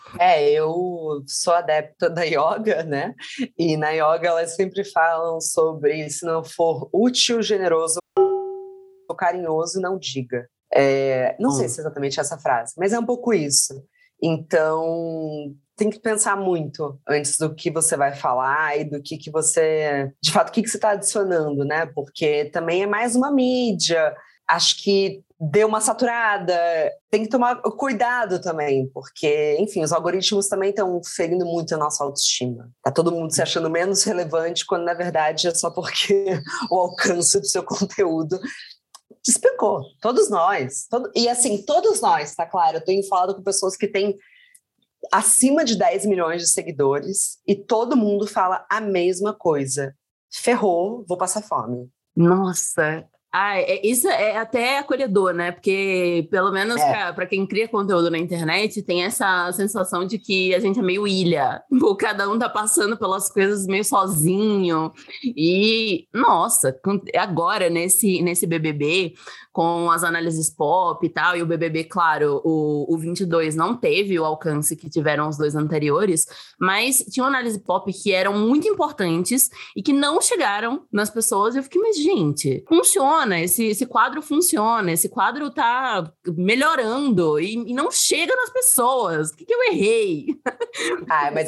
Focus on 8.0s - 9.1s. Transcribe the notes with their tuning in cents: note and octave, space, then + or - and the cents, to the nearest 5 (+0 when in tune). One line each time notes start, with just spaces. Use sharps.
G4 -40 G5 +35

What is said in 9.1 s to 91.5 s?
ou carinhoso, não diga. É, não hum. sei se é exatamente essa frase, mas é um pouco isso. Então, tem que pensar muito antes do que você vai falar e do que, que você. De fato, o que, que você está adicionando, né? Porque também é mais uma mídia. Acho que deu uma saturada. Tem que tomar cuidado também, porque, enfim, os algoritmos também estão ferindo muito a nossa autoestima. Tá todo mundo se achando menos relevante, quando na verdade é só porque o alcance do seu conteúdo despencou. Todos nós. Todo... E assim, todos nós, tá claro? Eu tenho falado com pessoas que têm acima de 10 milhões de seguidores e todo mundo fala a mesma coisa. Ferrou, vou passar fome. Nossa, ah, é, isso é até acolhedor, né? Porque, pelo menos é. para quem cria conteúdo na internet, tem essa sensação de que a gente é meio ilha. Cada um tá passando pelas coisas meio sozinho. E, nossa, agora nesse, nesse BBB, com as análises pop e tal, e o BBB, claro, o, o 22 não teve o alcance que tiveram os dois anteriores, mas tinha análise pop que eram muito importantes e que não chegaram nas pessoas. Eu fiquei, mas gente, funciona, esse, esse quadro funciona, esse quadro tá melhorando e, e não chega nas pessoas. O que, que eu errei? Ah, mas